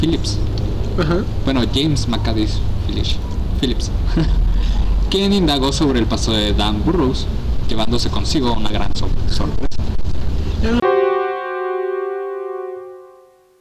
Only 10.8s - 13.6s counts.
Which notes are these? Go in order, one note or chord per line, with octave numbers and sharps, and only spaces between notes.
F#4 G4 C5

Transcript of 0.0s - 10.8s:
Phillips. Ajá. Bueno, James Macadish Phillips. Phillips. quien indagó sobre el paso de Dan Burroughs, llevándose consigo una gran sor- sorpresa. Era